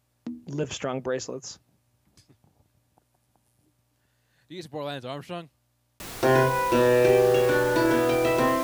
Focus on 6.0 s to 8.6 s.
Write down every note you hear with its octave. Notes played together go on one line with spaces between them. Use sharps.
C3
B4
B2
G4
C#5
D4
E4
B3
G5
E5
C4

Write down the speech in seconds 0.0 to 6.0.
Live Strong bracelets. Do you support Lance Armstrong?